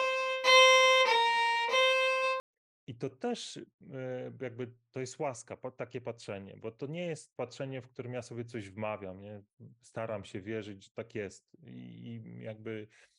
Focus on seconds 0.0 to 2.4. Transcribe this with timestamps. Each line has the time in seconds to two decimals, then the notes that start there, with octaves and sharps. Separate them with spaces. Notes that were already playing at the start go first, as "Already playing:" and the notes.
Already playing: C5
0.44 C5
1.07 A#4
1.70 C5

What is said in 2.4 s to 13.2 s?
I to też e, jakby to jest łaska, takie patrzenie, bo to nie jest patrzenie, w którym ja sobie coś wmawiam, nie? Staram się wierzyć, że tak jest. I jakby